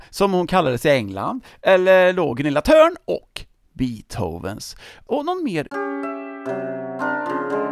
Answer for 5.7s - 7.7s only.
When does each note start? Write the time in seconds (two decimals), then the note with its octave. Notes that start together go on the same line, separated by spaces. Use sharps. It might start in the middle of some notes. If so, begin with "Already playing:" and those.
5.71 C#4 G4
6.03 E5
6.46 C3 F#3
6.99 C4 D4 A#4
7.26 C#3 F3
7.50 D3 G#3